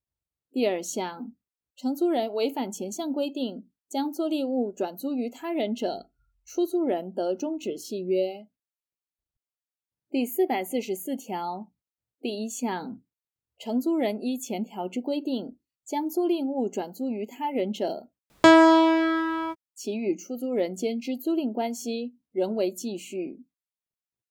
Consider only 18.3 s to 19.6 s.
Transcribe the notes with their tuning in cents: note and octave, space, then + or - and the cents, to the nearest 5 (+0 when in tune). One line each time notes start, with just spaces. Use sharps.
E4 -30